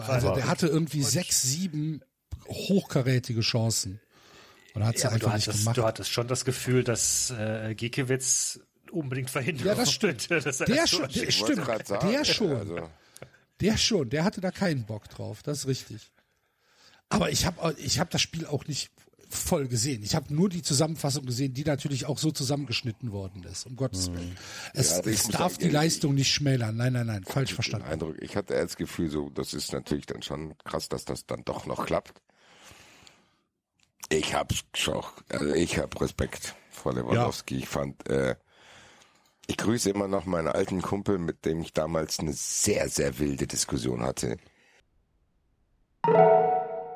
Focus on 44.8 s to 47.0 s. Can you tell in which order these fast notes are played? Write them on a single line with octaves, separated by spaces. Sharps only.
A#5 A4 A#4 E5 F#5